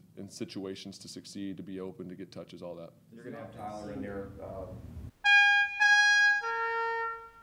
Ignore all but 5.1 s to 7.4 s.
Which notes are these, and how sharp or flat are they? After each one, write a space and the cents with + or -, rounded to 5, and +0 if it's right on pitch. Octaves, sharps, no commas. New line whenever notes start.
G#5 -35
G#5 -15
A#4 -30